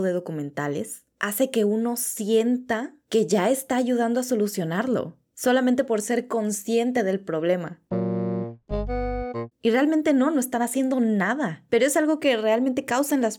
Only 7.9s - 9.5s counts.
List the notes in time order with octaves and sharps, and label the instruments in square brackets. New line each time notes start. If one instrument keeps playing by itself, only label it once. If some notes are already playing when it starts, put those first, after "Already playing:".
[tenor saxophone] A#2 [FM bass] F#3
[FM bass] G1 [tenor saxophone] G#3
[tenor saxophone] B3
A#2